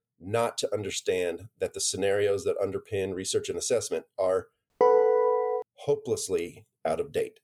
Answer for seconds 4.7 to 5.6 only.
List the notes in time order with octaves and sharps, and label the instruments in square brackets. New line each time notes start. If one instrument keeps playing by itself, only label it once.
[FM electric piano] A4 B4 F#5 B5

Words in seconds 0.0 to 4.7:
not to understand that the scenarios that underpin research and assessment are